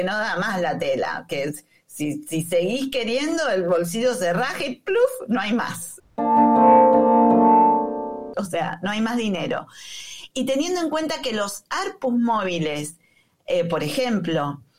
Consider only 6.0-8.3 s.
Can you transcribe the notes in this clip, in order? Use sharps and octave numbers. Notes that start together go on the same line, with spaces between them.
A#3 D4
A#3 D4
A3 C4
A#3 D4
F#3 A3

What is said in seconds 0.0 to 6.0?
no da más la tela, que es si, seguís queriendo, el bolsillo se raja y pluf, no hay más.